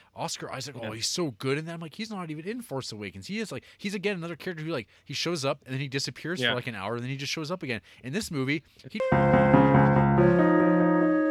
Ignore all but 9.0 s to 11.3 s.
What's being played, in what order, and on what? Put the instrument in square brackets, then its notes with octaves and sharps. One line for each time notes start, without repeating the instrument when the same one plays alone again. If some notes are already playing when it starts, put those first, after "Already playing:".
Already playing: [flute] C5
[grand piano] C#2
C#2
C#3
C#2
C#2
[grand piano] F3 [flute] C#5
[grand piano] D#4
F3
D#4
D#4